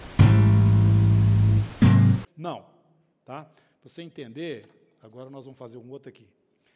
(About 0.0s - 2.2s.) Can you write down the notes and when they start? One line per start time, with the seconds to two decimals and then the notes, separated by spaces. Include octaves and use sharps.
0.19 A1 G#2 E3 G3
1.82 G#2 C3 F#3 A#3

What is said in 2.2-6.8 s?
Não. Tá? Para você entender, agora nós vamos fazer um outro aqui.